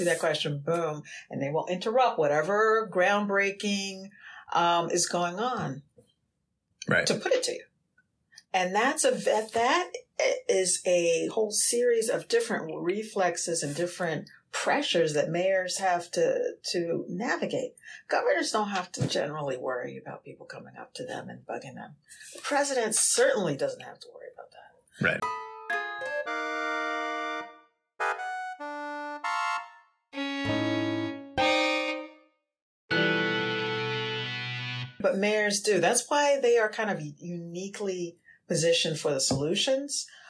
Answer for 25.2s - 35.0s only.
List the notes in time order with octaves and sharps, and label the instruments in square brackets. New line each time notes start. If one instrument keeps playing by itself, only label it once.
[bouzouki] A4 [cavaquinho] B5 [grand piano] D#6
[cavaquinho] F4 G#4 [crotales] G#6
[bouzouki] D4 C5
[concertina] D#4 A#4 F5 D6 F#6
G4 A4 B4 D#5 F5 G#5
F#5
D4
F5 A5 A#5 C6 C#6 E6
[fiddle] C#4
[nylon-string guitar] A2 D#4
[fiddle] D#4 D5 [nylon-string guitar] C5 G5
[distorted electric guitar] B2 B3 [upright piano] E3 F3 G3 [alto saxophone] A4 [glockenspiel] F#6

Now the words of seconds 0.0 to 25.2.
that question, boom, and they will interrupt whatever groundbreaking um, is going on Right. to put it to you. And that's a that that is a whole series of different reflexes and different pressures that mayors have to to navigate. Governors don't have to generally worry about people coming up to them and bugging them. The president certainly doesn't have to worry about that. Right.